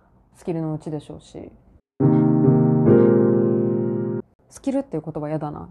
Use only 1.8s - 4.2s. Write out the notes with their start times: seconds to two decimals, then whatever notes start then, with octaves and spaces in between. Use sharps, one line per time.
2.00 C3 D#3 A#3
2.44 C3 D#3 A#3
2.86 A#2 G#3 C4 G4 A#4